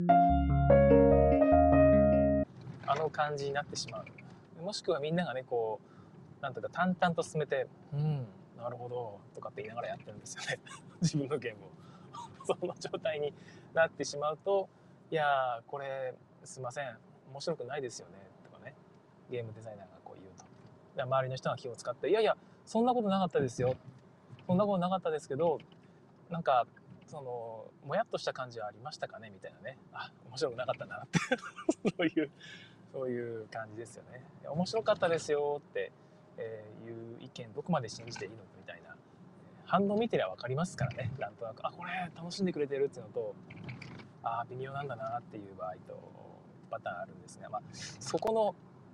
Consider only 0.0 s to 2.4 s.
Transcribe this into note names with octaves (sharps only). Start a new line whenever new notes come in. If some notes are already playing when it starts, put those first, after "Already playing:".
Already playing: F3
C#4 F5
C#2
C#3
G#3 C#5
C#4 A#4
C#2 D#5
C#4
D#5
D#2 F5
C#3 D#5
G#3
C#4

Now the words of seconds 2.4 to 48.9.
あの感じになってしまう。もしくはみんながねこうなんとか淡々と進めて「うんなるほど」とかって言いながらやってるんですよね。自分のゲームを。その状態になってしまうと「いやこれすいません面白くないですよね」とかね。ゲームデザイナーがこう言うと。で周りの人が気を使って「いやいやそんなことなかったですよ」そんなことなかったですけどなんかそのもやっとした感じはありましたかねみたいなね。あ面白くなかったなって。そういうそういう感じですよね。面白かったですよって、いう意見どこまで信じていいのみたいな。反応見てりゃ分かりますからね。なんとなくあこれ楽しんでくれてるっていうのとあ微妙なんだなっていう場合とパターンあるんですが、まあ、そこの